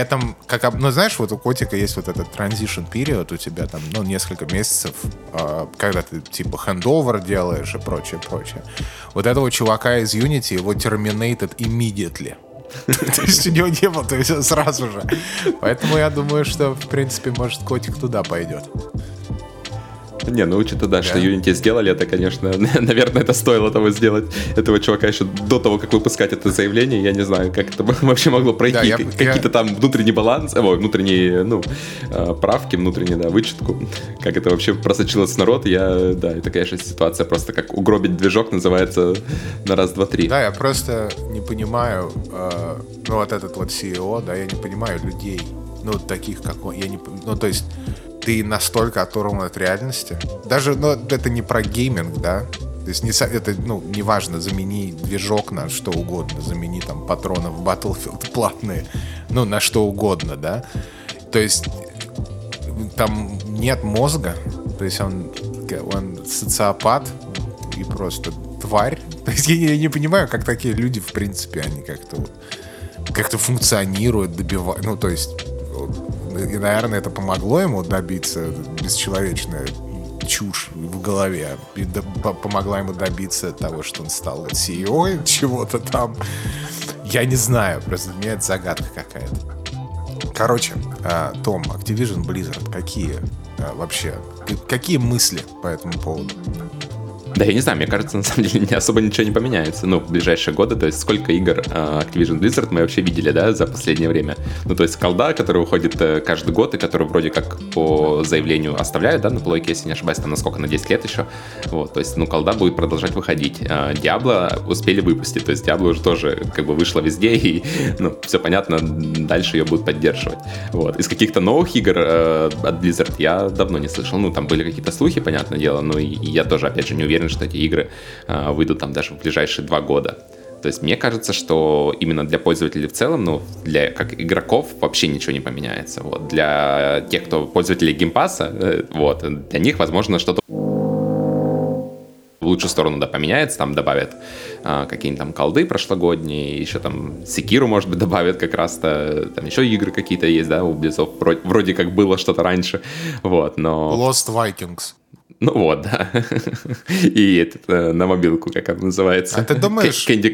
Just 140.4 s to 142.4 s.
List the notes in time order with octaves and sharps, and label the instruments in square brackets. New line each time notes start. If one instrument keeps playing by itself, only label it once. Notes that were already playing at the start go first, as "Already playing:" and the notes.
[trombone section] G#2 D#3 G#3 B3 C4